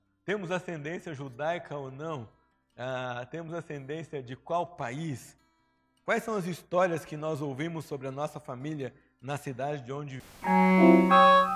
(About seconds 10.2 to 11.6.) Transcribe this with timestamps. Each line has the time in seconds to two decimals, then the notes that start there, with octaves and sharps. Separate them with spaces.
10.44 F#3 G#5 A#5
10.78 C4 E4 F4
11.11 C#5 G5 D#6 E6